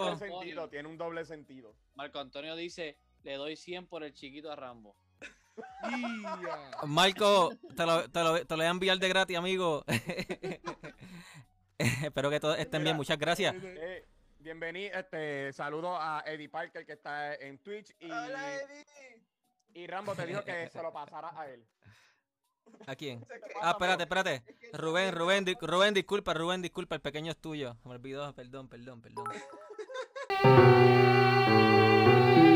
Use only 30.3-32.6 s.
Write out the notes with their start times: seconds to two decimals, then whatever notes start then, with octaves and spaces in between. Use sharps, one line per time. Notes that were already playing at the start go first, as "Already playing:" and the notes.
Already playing: G4
30.44 C3
30.57 B2
31.47 A2
31.76 A2
32.06 B2
32.36 E3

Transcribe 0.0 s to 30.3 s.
Doble Marco sentido, tiene un doble sentido. Marco Antonio dice, le doy 100 por el chiquito a Rambo. Marco, te lo, te, lo, te lo voy a enviar de gratis, amigo. Espero que todos estén bien, muchas gracias. Eh, bienvenido, este, saludo a Eddie Parker que está en Twitch y, Hola, Eddie. y Rambo te dijo que se lo pasara a él. ¿A quién? Ah, espérate, espérate. Rubén, Rubén, di- Rubén, disculpa, Rubén, disculpa, el pequeño es tuyo. Me olvidó, perdón, perdón, perdón.